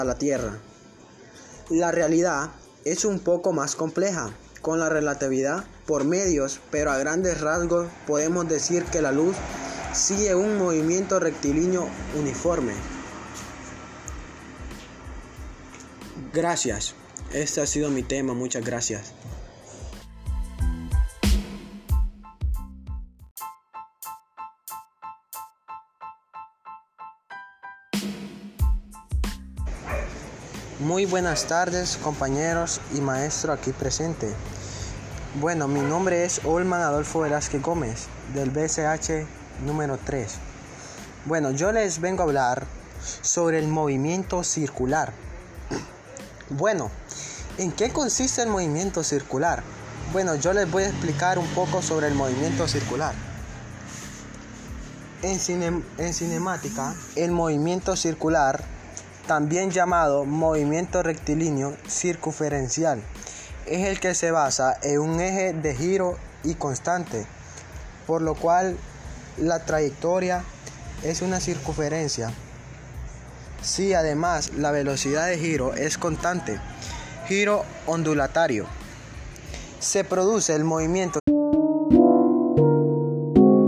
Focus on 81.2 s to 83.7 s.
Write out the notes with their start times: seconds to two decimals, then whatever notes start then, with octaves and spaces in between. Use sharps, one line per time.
81.27 D4
81.53 D#4
81.91 B3 D4 E4 F4
82.57 D3 A#4
83.36 G#3 C4 F#4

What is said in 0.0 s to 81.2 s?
la Tierra. La realidad es un poco más compleja con la relatividad por medios, pero a grandes rasgos podemos decir que la luz sigue un movimiento rectilíneo uniforme. Gracias. Este ha sido mi tema. Muchas gracias. Muy buenas tardes compañeros y maestro aquí presente. Bueno, mi nombre es Olman Adolfo Velázquez Gómez del BSH número 3. Bueno, yo les vengo a hablar sobre el movimiento circular. Bueno, ¿en qué consiste el movimiento circular? Bueno, yo les voy a explicar un poco sobre el movimiento circular. En, en cinemática, el movimiento circular también llamado movimiento rectilíneo circunferencial, es el que se basa en un eje de giro y constante, por lo cual la trayectoria es una circunferencia. Si además la velocidad de giro es constante, giro ondulatario. Se produce el movimiento